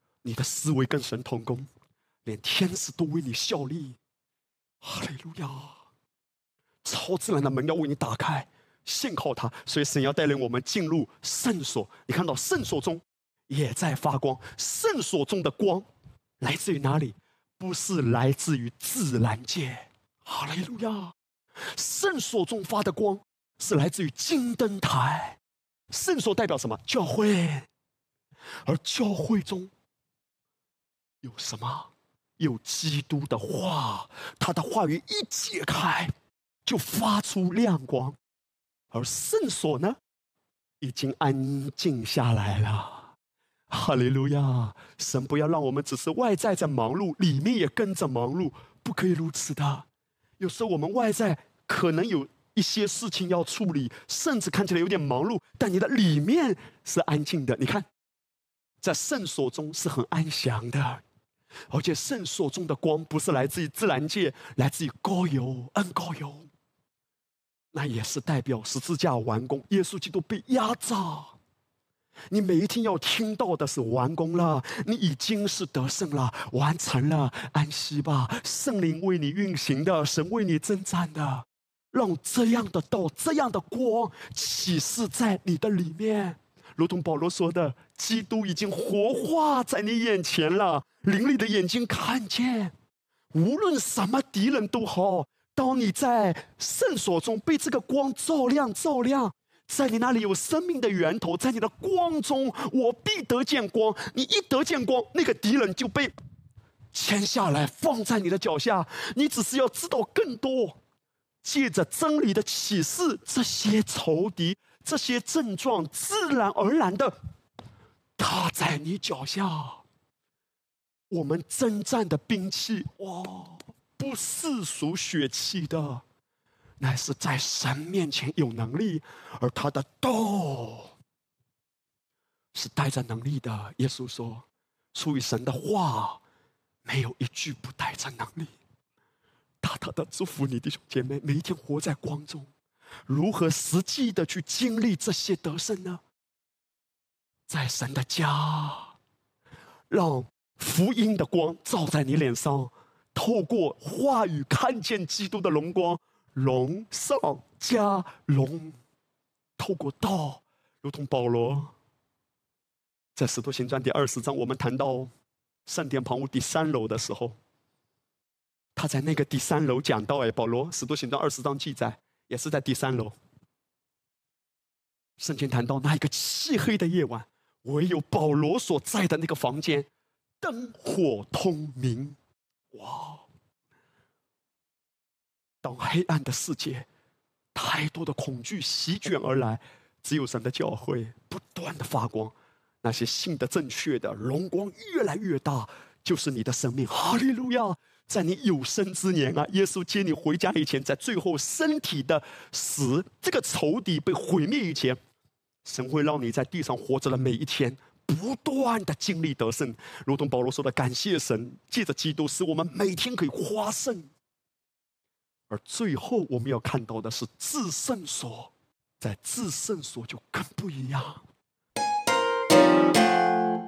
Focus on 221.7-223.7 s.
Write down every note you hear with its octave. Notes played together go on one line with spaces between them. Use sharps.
G#5
A#4 C5
D#3 F3 G3 C4 C#4
F3 A3 G#4 F#5 G5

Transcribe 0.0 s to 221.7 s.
你的思维跟神同工，连天使都为你效力。哈利路亚！超自然的门要为你打开，信靠他。所以神要带领我们进入圣所。你看到圣所中也在发光，圣所中的光来自于哪里？不是来自于自然界。哈利路亚！圣所中发的光是来自于金灯台。圣所代表什么？教会。而教会中有什么？有基督的话，他的话语一解开，就发出亮光。而圣所呢，已经安静下来了。哈利路亚！神不要让我们只是外在在忙碌，里面也跟着忙碌，不可以如此的。有时候我们外在可能有一些事情要处理，甚至看起来有点忙碌，但你的里面是安静的。你看。在圣所中是很安详的，而且圣所中的光不是来自于自然界，来自于高油恩高油，那也是代表十字架完工，耶稣基督被压榨。你每一天要听到的是完工了，你已经是得胜了，完成了，安息吧，圣灵为你运行的，神为你征战的，让这样的道、这样的光启示在你的里面。如同保罗说的，基督已经活化在你眼前了，灵里的眼睛看见，无论什么敌人都好。当你在圣所中被这个光照亮，照亮，在你那里有生命的源头，在你的光中，我必得见光。你一得见光，那个敌人就被牵下来，放在你的脚下。你只是要知道更多，借着真理的启示，这些仇敌。这些症状自然而然的踏在你脚下。我们征战的兵器，哇，不是属血气的，乃是在神面前有能力，而他的道是带着能力的。耶稣说：“出于神的话，没有一句不带着能力。”大大的祝福你弟兄姐妹，每一天活在光中。如何实际的去经历这些得胜呢？在神的家，让福音的光照在你脸上，透过话语看见基督的荣光，荣上加荣。透过道，如同保罗在使徒行传第二十章，我们谈到圣殿旁屋第三楼的时候，他在那个第三楼讲到：哎，保罗使徒行传二十章记载。也是在第三楼。圣经谈到那一个漆黑的夜晚，唯有保罗所在的那个房间灯火通明。哇！当黑暗的世界，太多的恐惧席卷而来，只有神的教会不断的发光。那些信的正确的荣光越来越大，就是你的生命。哈利路亚！在你有生之年啊，耶稣接你回家以前，在最后身体的死，这个仇敌被毁灭以前，神会让你在地上活着的每一天，不断的经历得胜，如同保罗说的：“感谢神，借着基督，使我们每天可以夸胜。”而最后我们要看到的是至圣所，在至圣所就更不一样，